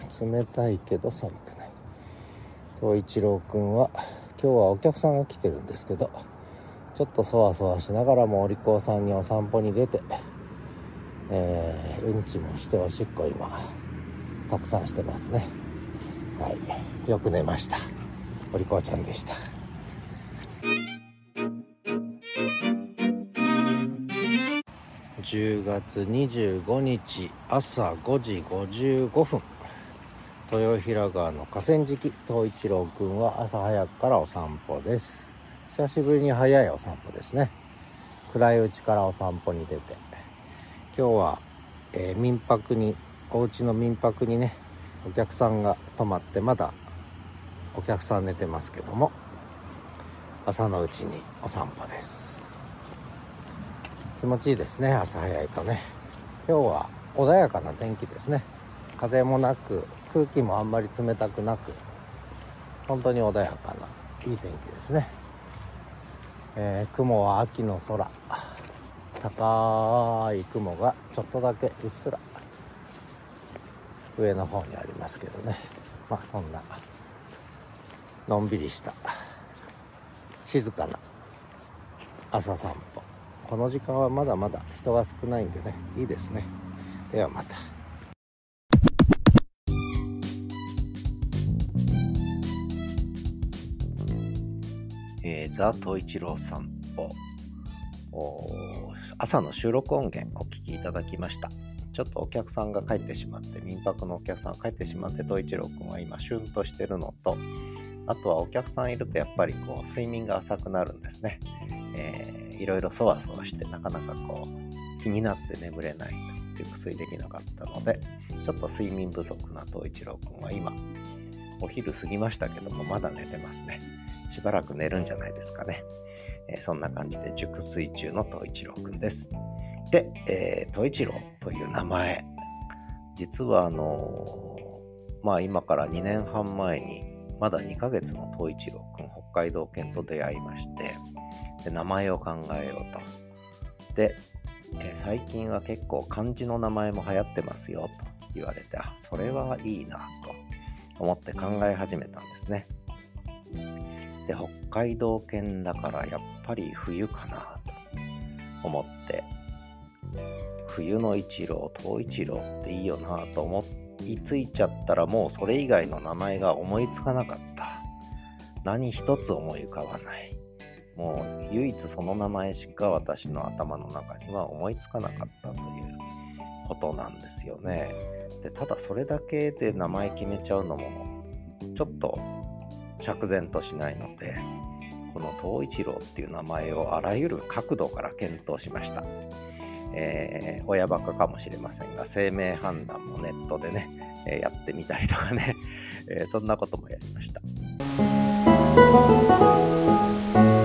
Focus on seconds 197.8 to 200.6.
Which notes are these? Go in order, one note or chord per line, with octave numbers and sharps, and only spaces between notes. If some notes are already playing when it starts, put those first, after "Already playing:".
Already playing: C#3
G#3
D#2 E4
B4
B3
A4
F#4
E3 G#4
G#3 G#4
A2 F#4